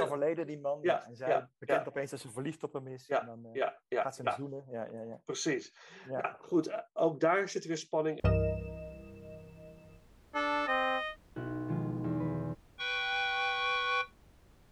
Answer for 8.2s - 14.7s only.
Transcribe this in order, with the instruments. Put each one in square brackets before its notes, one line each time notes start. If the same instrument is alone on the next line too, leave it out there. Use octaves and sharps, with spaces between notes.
[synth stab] C2 G2 E3 A#4 D#5 E7
[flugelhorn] D4 [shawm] A4
[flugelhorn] C4 [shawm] D#5
[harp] B1 E4 F#4 F#6
B2 D#3 F3 G#3 F4
E2
B4
[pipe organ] B4 G5 C#6